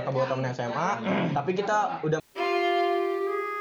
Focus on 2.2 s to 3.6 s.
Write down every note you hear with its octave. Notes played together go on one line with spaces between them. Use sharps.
F4 G4
G4
G#4